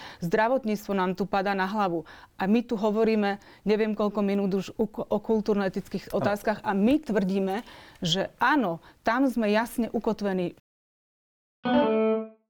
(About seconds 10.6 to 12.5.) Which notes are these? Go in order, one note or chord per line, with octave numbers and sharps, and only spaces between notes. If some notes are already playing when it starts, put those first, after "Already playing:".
B3
D4
A3